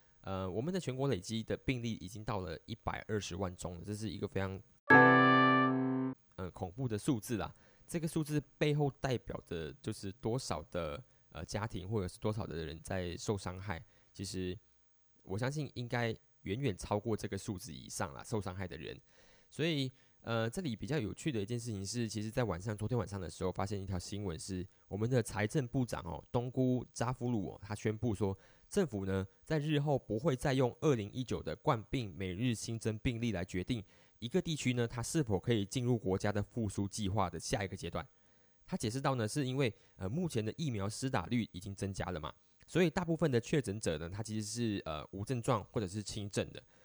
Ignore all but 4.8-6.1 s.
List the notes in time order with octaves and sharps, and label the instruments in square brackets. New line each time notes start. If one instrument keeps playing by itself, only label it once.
[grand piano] C3 [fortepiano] E3 A4 [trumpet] D5 [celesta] F#5 G#6